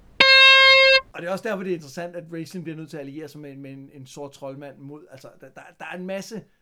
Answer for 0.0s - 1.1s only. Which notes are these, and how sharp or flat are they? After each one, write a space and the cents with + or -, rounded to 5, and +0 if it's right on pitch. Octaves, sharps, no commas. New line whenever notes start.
C5 +35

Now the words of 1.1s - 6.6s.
Og det er også derfor, det er interessant, at Racing bliver nødt til at alliere sig med, en- med en, en sort troldmand mod... Altså, der, der, der er en masse